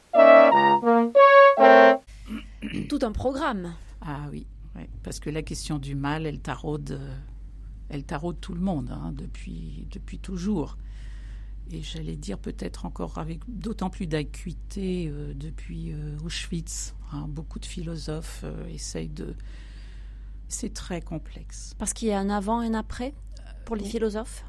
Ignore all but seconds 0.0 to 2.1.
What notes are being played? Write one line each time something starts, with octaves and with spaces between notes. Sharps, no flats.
A#3 C#4 D#4 D5 E5
C#2 A#5
A#3
C#5
A3 C4 A#4 C#5 E5 G5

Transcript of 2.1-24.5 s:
tout un programme. Ah oui, parce que la question du mal, elle taraude, elle taraude tout le monde hein, depuis, depuis toujours. Et j'allais dire peut-être encore avec d'autant plus d'acuité euh, depuis euh, Auschwitz. Hein. beaucoup de philosophes euh, essayent de. C'est très complexe. Parce qu'il y a un avant et un après? Pour les philosophes?